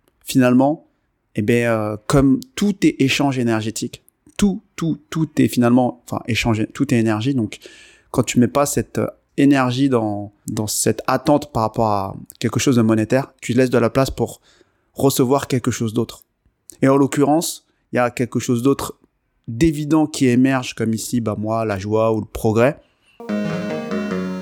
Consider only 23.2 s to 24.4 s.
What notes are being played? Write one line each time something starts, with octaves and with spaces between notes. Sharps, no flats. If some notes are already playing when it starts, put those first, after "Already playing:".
Already playing: A#3
G#2 G#3
E3
G#2 F#3
G#3
D#3 A#3
F#2 G#3
F#2 F#3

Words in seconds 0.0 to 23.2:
finalement, eh bien, euh, comme tout est échange énergétique, tout, tout, tout est finalement, enfin, échange, tout est énergie. Donc, quand tu mets pas cette euh, énergie dans, dans cette attente par rapport à quelque chose de monétaire, tu laisses de la place pour recevoir quelque chose d'autre. Et en l'occurrence, il y a quelque chose d'autre d'évident qui émerge, comme ici, bah, moi, la joie ou le progrès.